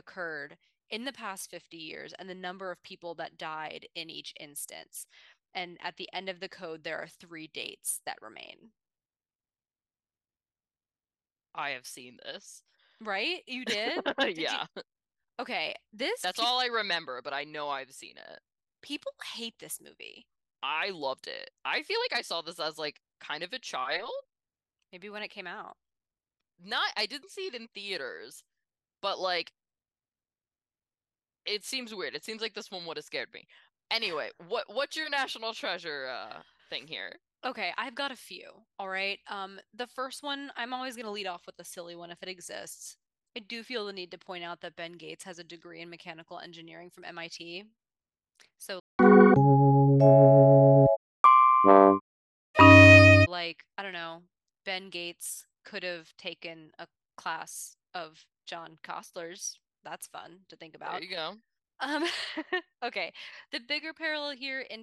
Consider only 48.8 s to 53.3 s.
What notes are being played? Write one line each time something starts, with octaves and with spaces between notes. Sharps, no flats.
G3 B3 F#4 G#4
C#3 G#5
C#5 E5 G#5
C6 D6
G2
G2 C#4 D#4 D#5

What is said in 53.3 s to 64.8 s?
like, I don't know, Ben Gates could have taken a class of John Koestler's. That's fun to think about. There you go. Um, okay. The bigger parallel here in